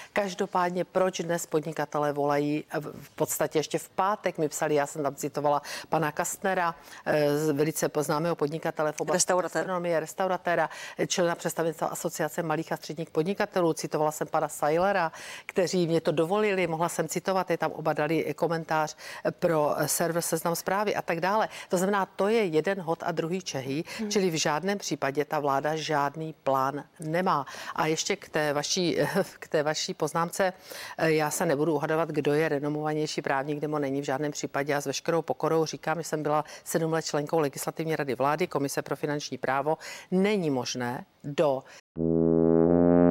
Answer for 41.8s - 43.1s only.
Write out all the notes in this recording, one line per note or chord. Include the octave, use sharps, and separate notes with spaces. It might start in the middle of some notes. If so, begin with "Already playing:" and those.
E2
F2